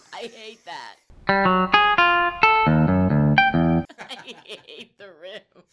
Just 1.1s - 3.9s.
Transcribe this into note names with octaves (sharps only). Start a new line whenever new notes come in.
G3
F#3
G#4
F4
A4
D#2
F#2
D2
G5
E2